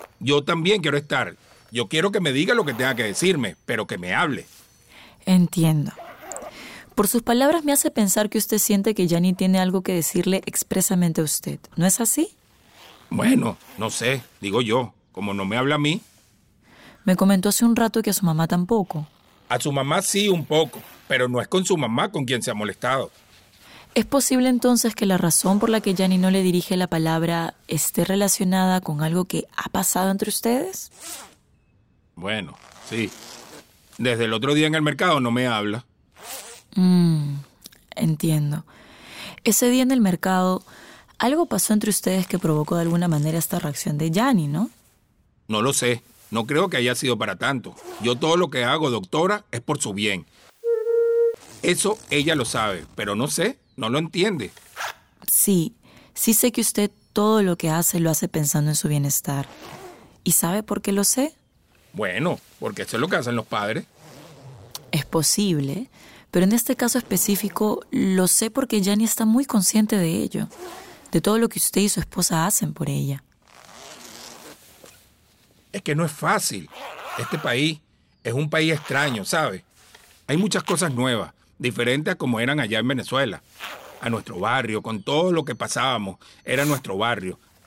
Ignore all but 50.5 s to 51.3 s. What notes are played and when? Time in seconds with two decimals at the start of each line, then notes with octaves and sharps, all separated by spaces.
50.64 A#4
50.74 A4
50.85 A#4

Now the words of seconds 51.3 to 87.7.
Eso ella lo sabe, pero no sé, no lo entiende. Sí, sí sé que usted todo lo que hace lo hace pensando en su bienestar. ¿Y sabe por qué lo sé? Bueno, porque eso es lo que hacen los padres. Es posible, pero en este caso específico lo sé porque Yanni está muy consciente de ello. de todo lo que usted y su esposa hacen por ella. Es que no es fácil. Este país es un país extraño, ¿sabe? Hay muchas cosas nuevas, diferentes a como eran allá en Venezuela. A nuestro barrio, con todo lo que pasábamos, era nuestro barrio.